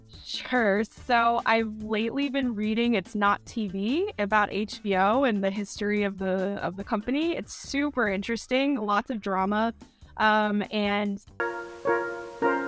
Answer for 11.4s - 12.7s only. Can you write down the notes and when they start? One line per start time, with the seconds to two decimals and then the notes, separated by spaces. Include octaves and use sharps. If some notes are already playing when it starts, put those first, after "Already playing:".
Already playing: F4 A#4 C#5 A#5
11.85 F4 A#4 C#5
12.42 C#4 F4 A#4 C5 A#5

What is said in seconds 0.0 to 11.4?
Sure. So I've lately been reading It's Not TV about HBO and the history of the of the company. It's super interesting, lots of drama. Um, and